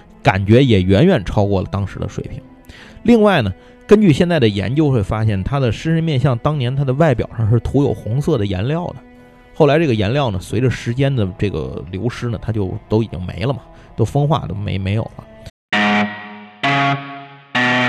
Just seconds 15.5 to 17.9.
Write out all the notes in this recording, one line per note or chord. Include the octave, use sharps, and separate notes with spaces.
G#2
C#3
B2